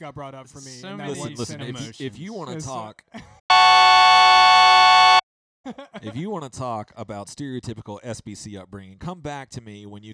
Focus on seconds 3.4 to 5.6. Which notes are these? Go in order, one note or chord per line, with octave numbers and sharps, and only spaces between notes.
F#5 A5 C#6